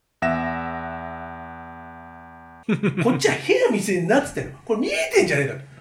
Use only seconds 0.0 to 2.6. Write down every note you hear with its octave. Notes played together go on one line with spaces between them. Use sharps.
E2 E5 F#5 A#6 E7